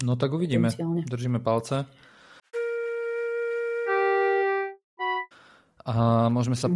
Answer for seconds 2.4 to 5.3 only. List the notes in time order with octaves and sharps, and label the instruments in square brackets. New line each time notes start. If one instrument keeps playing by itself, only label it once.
[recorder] A#4
[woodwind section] G4
F#4 B5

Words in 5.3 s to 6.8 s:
A môžeme sa mhm.